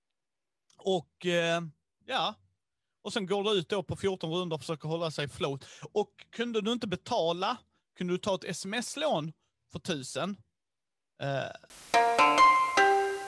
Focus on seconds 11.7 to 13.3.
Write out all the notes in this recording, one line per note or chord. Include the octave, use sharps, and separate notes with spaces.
A#3
D3
C6
G4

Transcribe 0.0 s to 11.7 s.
Och eh, ja, och sen går du ut då på 14 runder och försöker hålla sig float. Och kunde du inte betala, kunde du ta ett sms-lån för tusen. Eh,